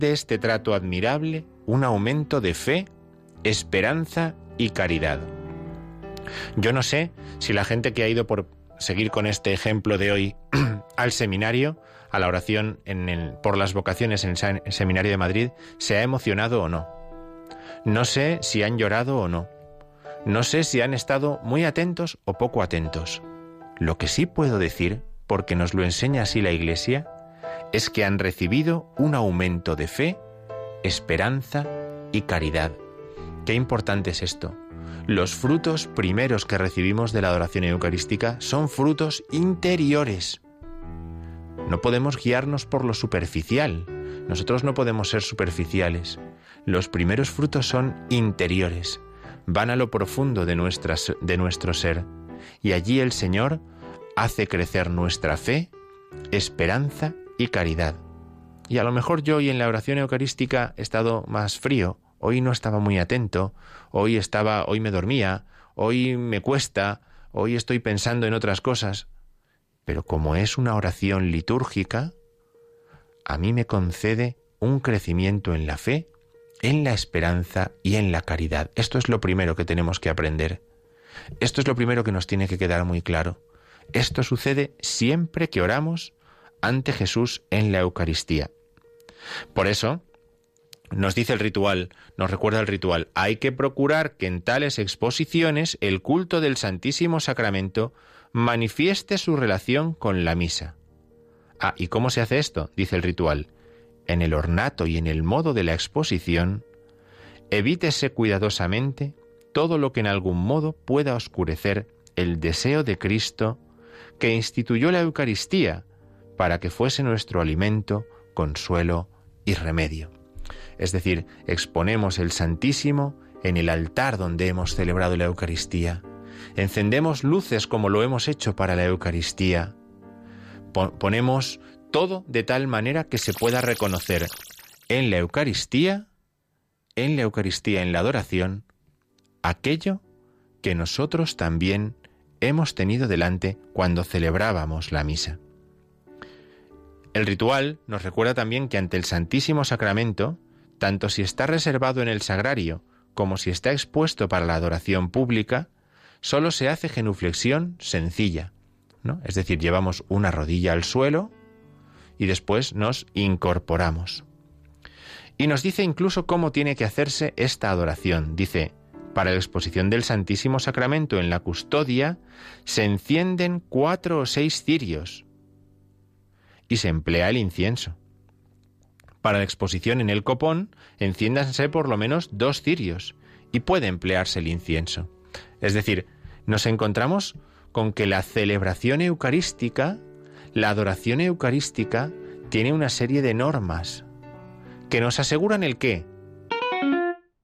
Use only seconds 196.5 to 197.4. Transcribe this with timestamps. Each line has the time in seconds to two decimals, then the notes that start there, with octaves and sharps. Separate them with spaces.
196.51 A#4
196.62 B4
196.72 F#4
196.82 C#4
196.92 F4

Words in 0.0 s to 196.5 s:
de este trato admirable un aumento de fe, esperanza y caridad. Yo no sé si la gente que ha ido por seguir con este ejemplo de hoy al seminario, a la oración por las vocaciones en el seminario de Madrid, se ha emocionado o no. No sé si han llorado o no. No sé si han estado muy atentos o poco atentos. Lo que sí puedo decir, porque nos lo enseña así la Iglesia, es que han recibido un aumento de fe, esperanza y caridad. Qué importante es esto. Los frutos primeros que recibimos de la adoración eucarística son frutos interiores. No podemos guiarnos por lo superficial. Nosotros no podemos ser superficiales. Los primeros frutos son interiores, van a lo profundo de, nuestras, de nuestro ser. Y allí el Señor hace crecer nuestra fe, esperanza y caridad. Y a lo mejor yo hoy en la oración eucarística he estado más frío, hoy no estaba muy atento, hoy estaba, hoy me dormía, hoy me cuesta, hoy estoy pensando en otras cosas. pero como es una oración litúrgica, a mí me concede un crecimiento en la fe, en la esperanza y en la caridad. Esto es lo primero que tenemos que aprender. Esto es lo primero que nos tiene que quedar muy claro. Esto sucede siempre que oramos ante Jesús en la Eucaristía. Por eso, nos dice el ritual, nos recuerda el ritual, hay que procurar que en tales exposiciones el culto del Santísimo Sacramento manifieste su relación con la misa. Ah, ¿y cómo se hace esto? Dice el ritual. En el ornato y en el modo de la exposición, evítese cuidadosamente todo lo que en algún modo pueda oscurecer el deseo de Cristo que instituyó la Eucaristía para que fuese nuestro alimento, consuelo y remedio. Es decir, exponemos el Santísimo en el altar donde hemos celebrado la Eucaristía. Encendemos luces como lo hemos hecho para la Eucaristía. Ponemos todo de tal manera que se pueda reconocer en la Eucaristía, en la Eucaristía, en la adoración, aquello que nosotros también hemos tenido delante cuando celebrábamos la misa. El ritual nos recuerda también que ante el Santísimo Sacramento, tanto si está reservado en el sagrario como si está expuesto para la adoración pública, solo se hace genuflexión sencilla, ¿no? Es decir, llevamos una rodilla al suelo y después nos incorporamos. Y nos dice incluso cómo tiene que hacerse esta adoración. Dice, para la exposición del Santísimo Sacramento en la custodia se encienden cuatro o seis cirios y se emplea el incienso. Para la exposición en el copón, enciéndanse por lo menos dos cirios y puede emplearse el incienso. Es decir, nos encontramos con que la celebración eucarística, la adoración eucarística, tiene una serie de normas que nos aseguran el qué?